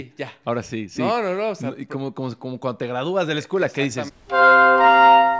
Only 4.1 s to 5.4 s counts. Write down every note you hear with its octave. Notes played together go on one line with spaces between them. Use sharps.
C4 G4 C5 F5
F5 A#5